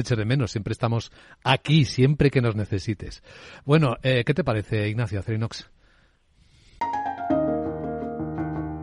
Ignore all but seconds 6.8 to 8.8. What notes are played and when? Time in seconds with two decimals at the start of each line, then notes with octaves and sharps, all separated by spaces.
6.81 A#5
6.93 G#5
7.06 G5
7.18 F5
7.30 D#2 D#4 D#5
7.48 A#3
7.66 D#2
7.84 A#3
8.02 A#3
8.20 D#2
8.38 D#2
8.56 D#2